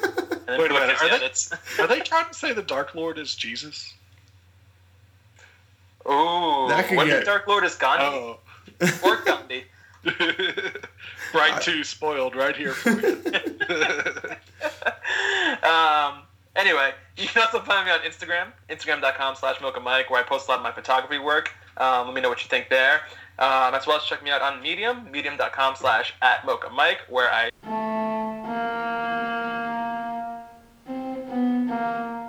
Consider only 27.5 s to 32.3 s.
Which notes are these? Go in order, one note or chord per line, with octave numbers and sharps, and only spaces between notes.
A3
A#3
C4
B3
A#3